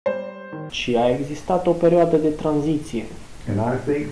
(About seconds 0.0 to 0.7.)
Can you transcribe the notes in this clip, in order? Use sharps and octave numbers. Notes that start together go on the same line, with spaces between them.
G3 C5
D#3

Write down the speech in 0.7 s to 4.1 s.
ci a existat o perioadă de tranziție. And I think